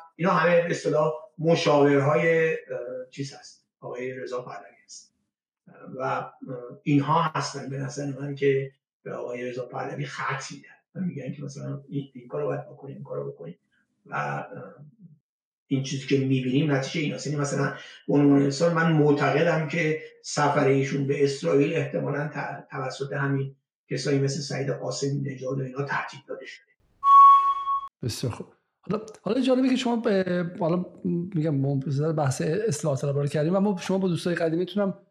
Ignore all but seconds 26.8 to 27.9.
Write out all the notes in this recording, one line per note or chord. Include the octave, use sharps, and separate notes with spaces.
C#6